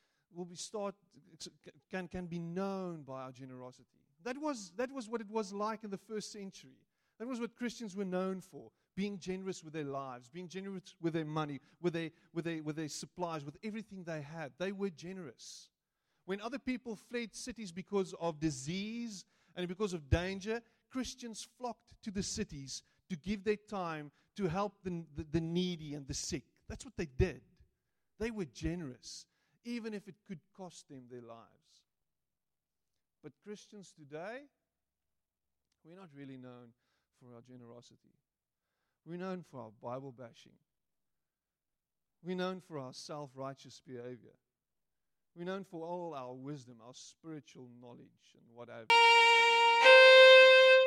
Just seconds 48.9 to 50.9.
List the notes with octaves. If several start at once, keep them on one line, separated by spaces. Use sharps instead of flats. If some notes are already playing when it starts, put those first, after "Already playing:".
Already playing: A#4
C5